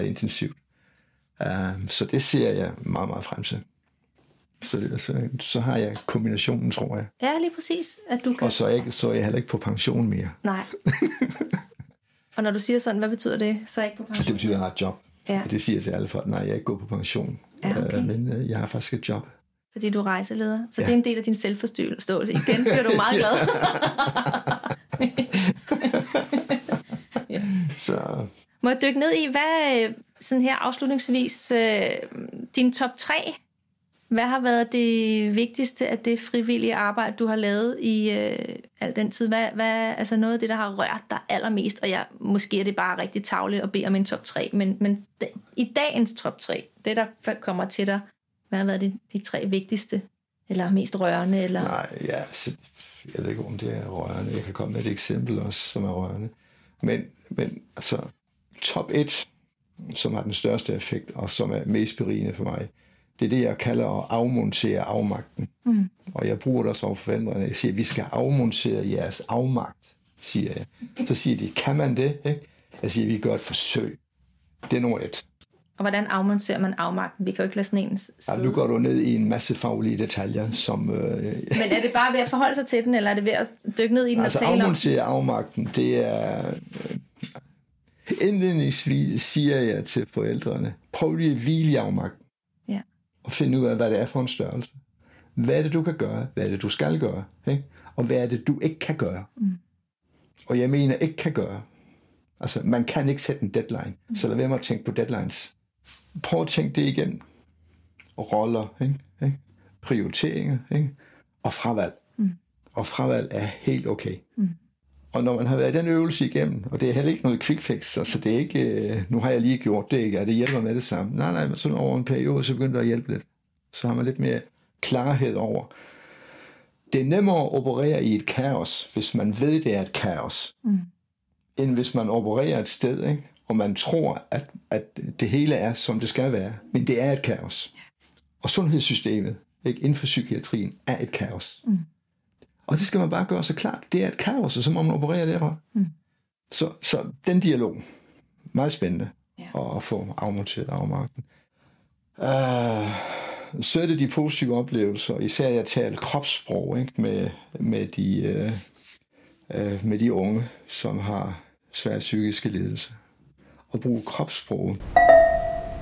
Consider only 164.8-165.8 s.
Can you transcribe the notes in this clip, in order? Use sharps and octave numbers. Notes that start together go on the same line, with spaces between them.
F5
E5